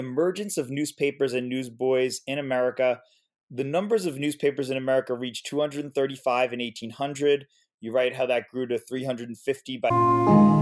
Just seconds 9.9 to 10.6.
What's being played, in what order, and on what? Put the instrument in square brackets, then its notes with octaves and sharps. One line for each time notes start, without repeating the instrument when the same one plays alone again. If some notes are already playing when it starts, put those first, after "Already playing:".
Already playing: [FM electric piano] A#2 C#4 [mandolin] F4
[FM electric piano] D#3 G#3 D#4 G#4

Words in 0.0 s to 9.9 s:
emergence of newspapers and newsboys in America. The numbers of newspapers in America reached 235 in 1800, you write how that grew to 350 by